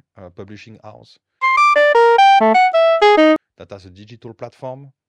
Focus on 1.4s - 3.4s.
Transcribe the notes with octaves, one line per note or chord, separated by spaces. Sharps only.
C6
D6
D5
A#4
G5
A3
F#5
E5
G#4
D#4